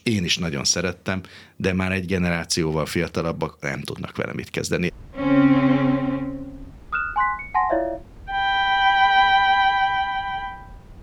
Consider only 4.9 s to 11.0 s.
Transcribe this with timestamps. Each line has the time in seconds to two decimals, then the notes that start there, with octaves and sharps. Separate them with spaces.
5.15 C#3 C4 C#4
6.92 D#6 F6 F#6 E7
7.16 G#5 C6 F#6 B6
7.39 C#7
7.54 F#5 G#5 A5 C6 A#6
7.70 E4 F4 C#5 D5 E5 F5
8.31 G5 B5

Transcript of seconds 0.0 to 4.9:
Én is nagyon szerettem, de már egy generációval fiatalabbak nem tudnak vele mit kezdeni.